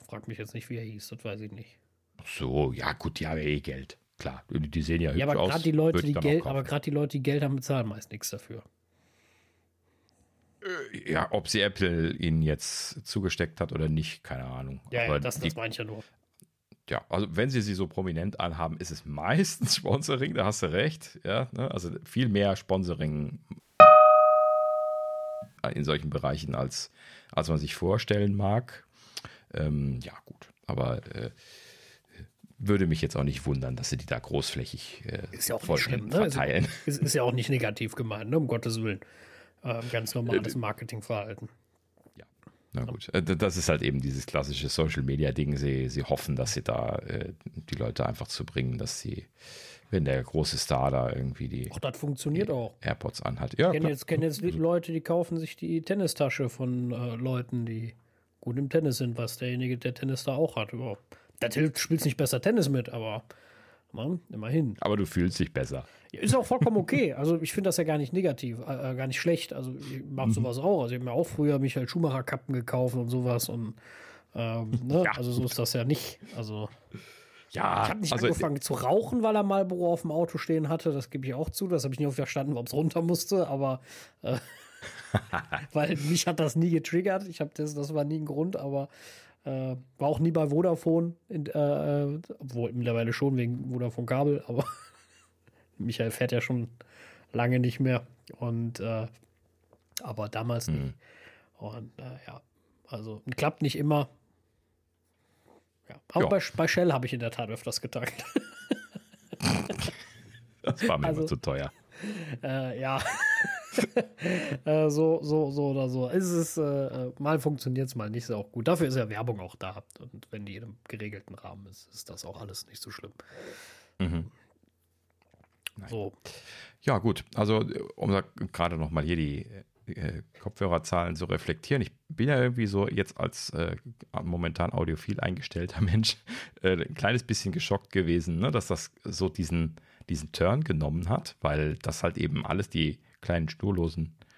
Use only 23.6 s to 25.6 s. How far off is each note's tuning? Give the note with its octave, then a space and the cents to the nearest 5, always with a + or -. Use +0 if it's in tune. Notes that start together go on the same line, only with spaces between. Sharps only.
D#5 -15 F#5 +0 D#6 +15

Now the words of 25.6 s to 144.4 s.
in solchen Bereichen, als, als man sich vorstellen mag. Ähm, ja, gut, aber äh, würde mich jetzt auch nicht wundern, dass sie die da großflächig äh, ist ja auch nicht schlimm, ne? verteilen. Ist, ist, ja auch nicht negativ gemeint, ne? um Gottes Willen. Äh, ganz normales äh, Marketingverhalten. Na gut, äh, das ist halt eben dieses klassische Social Media Ding. Sie, sie hoffen, dass sie da äh, die Leute einfach zu bringen, dass sie, wenn der große Star da irgendwie die, Ach, das funktioniert auch. AirPods anhat. Ja, ich kenne jetzt, kenn jetzt Leute, die kaufen sich die Tennistasche von äh, Leuten, die gut im Tennis sind, was derjenige, der Tennis da auch hat. Überhaupt. Das hilft, spielst nicht besser Tennis mit, aber man, immerhin. Aber du fühlst dich besser. Ist auch vollkommen okay. Also ich finde das ja gar nicht negativ, äh, äh gar nicht schlecht. Also ich mache mhm. sowas auch. Also ich habe mir auch früher Michael Schumacher Kappen gekauft und sowas und ähm, ne? ja. also so ist das ja nicht. Also ja, ich habe nicht also, angefangen zu rauchen, weil er Marlboro auf dem Auto stehen hatte. Das gebe ich auch zu. Das habe ich nicht verstanden, ob es runter musste, aber äh, weil mich hat das nie getriggert. Ich habe das, das war nie ein Grund, aber äh, war auch nie bei Vodafone, in, äh, obwohl mittlerweile schon wegen Vodafone Kabel, aber Michael fährt ja schon lange nicht mehr. Und äh, aber damals mhm. nicht. Und äh, ja, also klappt nicht immer. Ja. Aber Bei, bei Shell habe ich in der Tat öfters getankt. das war mir also, zu teuer. Äh, ja. äh, so, so, so oder so. Es ist, äh, mal funktioniert es, mal nicht, ist auch gut. Dafür ist ja Werbung auch da. Und wenn die in einem geregelten Rahmen ist, ist das auch alles nicht so schlimm. Mhm. So. Ja, gut. Also, um gerade noch mal hier die äh, Kopfhörerzahlen zu reflektieren. Ich bin ja irgendwie so jetzt als äh, momentan audiophil eingestellter Mensch äh, ein kleines bisschen geschockt gewesen, ne, dass das so diesen, diesen Turn genommen hat, weil das halt eben alles die kleinen schnurlosen